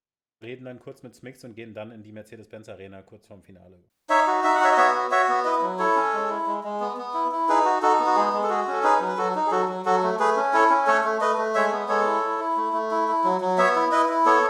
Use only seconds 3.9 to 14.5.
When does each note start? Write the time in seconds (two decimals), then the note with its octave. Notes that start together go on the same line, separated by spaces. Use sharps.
4.10 D#4 C#5 E5
4.27 F#4
4.44 D#4 E5
4.55 F#5
4.61 F#4 C#5 E5
4.72 D#5
4.77 B3 C#5 E5
4.94 F#4
5.11 F#4 C#5 E5
5.29 B3
5.45 E4 B4 D#5
5.62 F#3
5.79 E4 A4 C#5
5.96 C#4
6.14 G#3
6.30 E4
6.47 G#3
6.64 G#3
6.80 B3
6.97 B3
7.14 E4
7.32 E4
7.49 D#4 G#4 B4
7.65 F#4
7.82 D#4 F#4 A4
8.00 B3
8.07 F#4
8.16 G#3 G#4
8.33 G#3
8.43 A4
8.50 F#4 G#4
8.68 C#4 A4
8.83 D#4 G#4 B4
9.00 F#3
9.08 B4
9.18 F#3 F#4 A4
9.35 D#4
9.47 G#4
9.51 F#3 F#4 A4
9.69 F#3
9.86 F#3 F#4 A4
10.03 A3
10.20 A3 G#4 B4
10.37 C#4
10.53 E4 A4 C#5
10.70 C#4
10.87 A3 A4 C#5
11.04 A3
11.21 A3 B4 D#5
11.38 A3
11.55 G#3 C#5 E5
11.72 B3
11.89 G#3 A4 C#5
12.07 E4
12.23 E4
12.39 E4
12.57 A3
12.73 A3
12.91 E4
13.08 E4
13.25 F#3
13.41 F#3
13.58 B3 C#5 E5
13.76 E4
13.92 E4 B4 D#5
14.09 E4
14.26 B3 A4 C#5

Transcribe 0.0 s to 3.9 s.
reden dann kurz mit Smix und gehen dann in die Mercedes-Benz Arena kurz vorm Finale